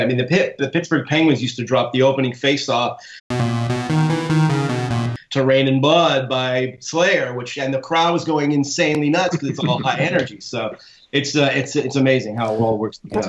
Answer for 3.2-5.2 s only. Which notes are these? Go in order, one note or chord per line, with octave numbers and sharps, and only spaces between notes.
B2
A#2
B2
D#3
E3
D#3
C#3
B2
A#2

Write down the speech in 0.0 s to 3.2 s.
I mean, the Pitt, the Pittsburgh Penguins used to drop the opening face-off